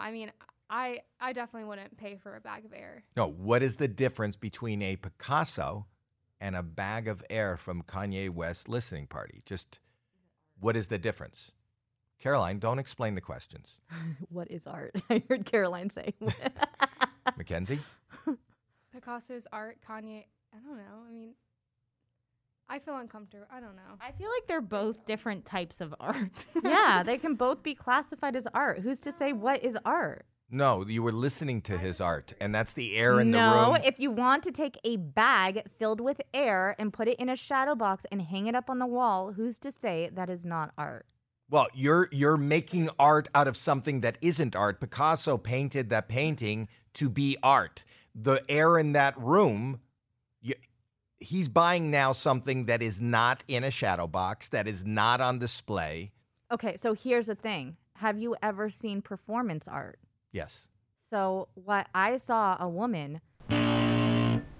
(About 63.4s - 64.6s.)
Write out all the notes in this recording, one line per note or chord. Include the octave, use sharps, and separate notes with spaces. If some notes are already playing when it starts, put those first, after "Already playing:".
A#2 D4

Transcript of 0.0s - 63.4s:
I mean, I I definitely wouldn't pay for a bag of air. No, what is the difference between a Picasso and a bag of air from Kanye West listening party? Just what is the difference? Caroline, don't explain the questions. what is art? I heard Caroline say. Mackenzie? Picasso's art, Kanye. I don't know. I mean, I feel uncomfortable. I don't know. I feel like they're both different types of art. yeah, they can both be classified as art. Who's to say what is art? No, you were listening to his art, and that's the air in the room. no, if you want to take a bag filled with air and put it in a shadow box and hang it up on the wall, who's to say that is not art? Well, you're you're making art out of something that isn't art. Picasso painted that painting to be art. The air in that room, you, he's buying now something that is not in a shadow box, that is not on display. Okay, so here's the thing. Have you ever seen performance art? Yes. So what I saw a woman